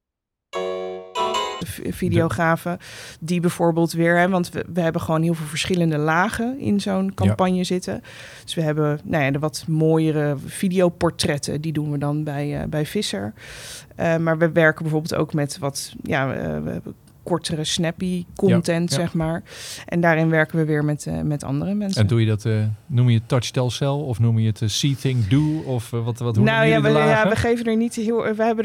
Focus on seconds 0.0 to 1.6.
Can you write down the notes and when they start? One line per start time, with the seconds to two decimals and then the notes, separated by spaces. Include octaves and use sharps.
0.53 F#2 C#5
1.15 B2 G3 A3 B4
1.34 D#4 G#4 B4 C5 F5 F#5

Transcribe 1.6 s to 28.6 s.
videografen. Die bijvoorbeeld weer, hè, want we, we, hebben gewoon heel veel verschillende lagen in zo'n campagne ja. zitten. Dus we hebben nou ja, de wat mooiere videoportretten, die doen we dan bij, bij Visser. maar we werken bijvoorbeeld ook met wat ja, kortere, snappy content, ja, ja. zeg maar. En daarin werken we weer met, uh, met andere mensen. En doe je dat, uh, noem je het touch, tell, sell? Of noem je het uh, see, think, do? Of wat, wat hoe Nou ja we, ja, we geven er niet heel, we hebben